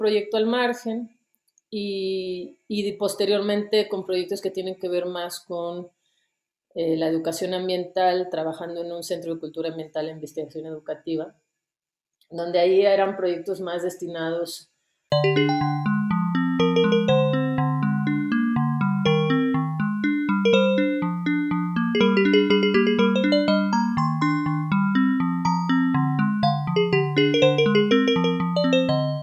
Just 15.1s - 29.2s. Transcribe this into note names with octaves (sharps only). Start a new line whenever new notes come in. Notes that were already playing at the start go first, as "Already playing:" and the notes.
D3 D5
G4
D4 G#4
G5
D3
G#3
F3
C4
F3 A#4
A#4
G#3
A#4
D3 C5
C4
D3
G#3
D4
A#3
D3
G3
D#3 A#4
C4
D#3
G#3
D4
G3
A#4
G3 C5
D4
F3
D4
F3
A#3
G#4
G3 A#4
G4
D4
G#4
G3 G#4
G#4
A#3 G4
G#4
G3 A#4
C5
D4
D5
G3 D#5
A#3 A#5
D#3 C6
D4 C6
D#3
G3
C4
F3
F3 A#5
C4
D3
G#3
D3 F5
F3
G#4
D3 G4
D4 G#4
A#4
D3 C5
A#4
G#3
G#4
C4 A#4
A#4
F3
A#4
F3
D5
C4
C5
D3 D#5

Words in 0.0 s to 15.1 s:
Proyecto al Margen y, posteriormente con proyectos que tienen que ver más con eh, la educación ambiental, trabajando en un centro de cultura ambiental e investigación educativa, donde ahí eran proyectos más destinados